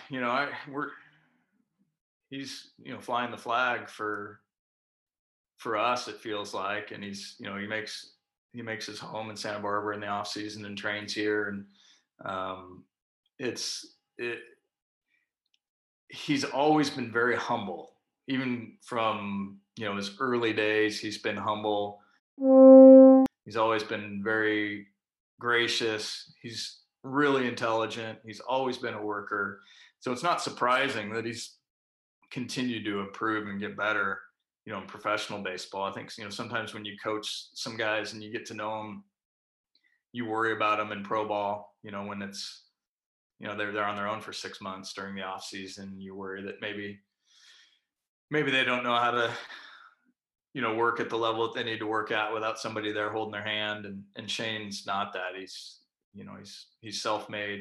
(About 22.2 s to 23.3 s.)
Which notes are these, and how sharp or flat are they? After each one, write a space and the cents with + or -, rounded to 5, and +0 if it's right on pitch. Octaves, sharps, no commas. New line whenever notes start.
C4 +15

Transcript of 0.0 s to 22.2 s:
You know, I we're he's you know flying the flag for for us. It feels like, and he's you know he makes he makes his home in Santa Barbara in the off season and trains here, and um, it's it. He's always been very humble, even from you know his early days. He's been humble.